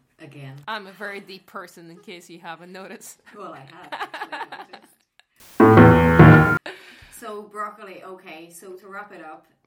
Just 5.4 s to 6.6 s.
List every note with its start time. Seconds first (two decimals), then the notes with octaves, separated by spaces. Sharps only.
5.60 A2
5.77 E2
6.19 D#2
6.32 F6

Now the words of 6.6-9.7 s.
So broccoli. Okay, so to wrap it up,